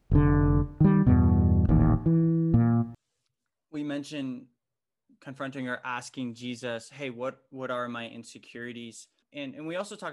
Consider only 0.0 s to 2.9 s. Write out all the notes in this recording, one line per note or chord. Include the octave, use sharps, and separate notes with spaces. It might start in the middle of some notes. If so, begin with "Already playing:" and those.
F1 D3
D#3 G3
E2 G2 B2
D#1 A1 D#2
E3
A#2